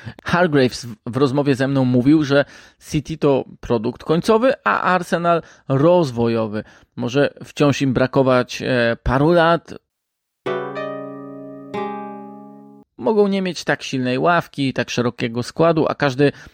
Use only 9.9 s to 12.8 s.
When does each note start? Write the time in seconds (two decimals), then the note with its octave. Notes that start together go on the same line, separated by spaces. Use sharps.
10.46 C#3 G3 F#4 G4 B4 E5
10.75 D5 D#5
11.74 G#3 G4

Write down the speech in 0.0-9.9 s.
Hargraves w rozmowie ze mną mówił, że City to produkt końcowy, a Arsenal rozwojowy. Może wciąż im brakować e, paru lat,